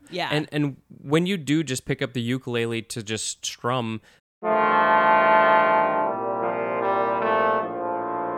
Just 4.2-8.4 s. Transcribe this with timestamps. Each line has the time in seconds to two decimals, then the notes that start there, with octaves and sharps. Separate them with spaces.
4.44 A1 G2 D#3 F3 A3
6.02 C2 A#2 G3
6.42 F3
6.82 G3
7.20 F3 A3
7.60 A#1 A2 F3